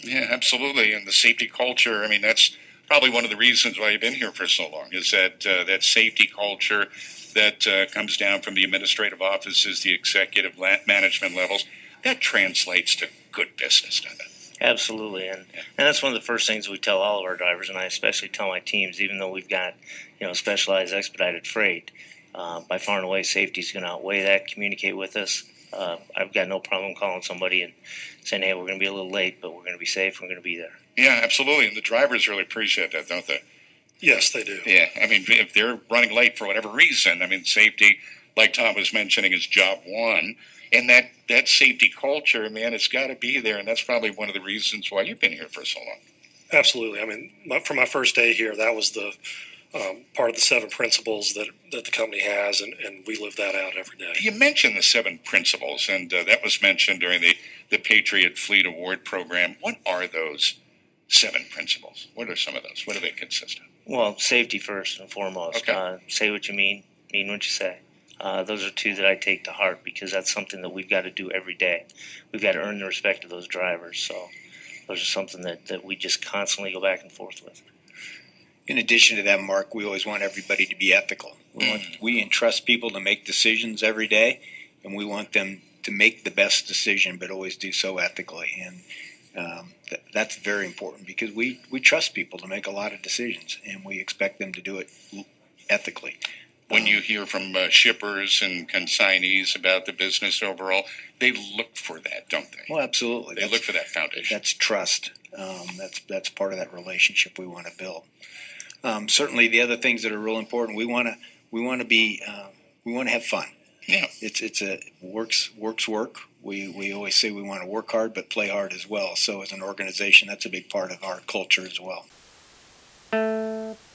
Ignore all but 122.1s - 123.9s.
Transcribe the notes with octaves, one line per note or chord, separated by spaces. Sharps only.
A3